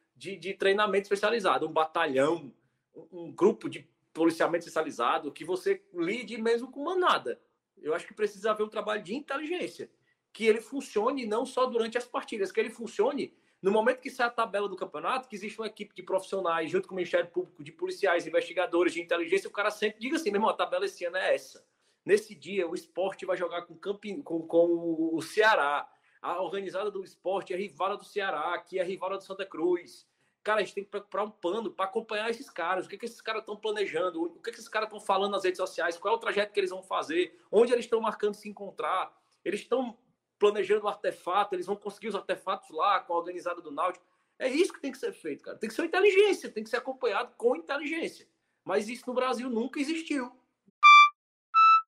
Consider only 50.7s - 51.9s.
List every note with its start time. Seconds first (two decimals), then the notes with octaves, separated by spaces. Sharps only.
50.84 D6
51.55 E6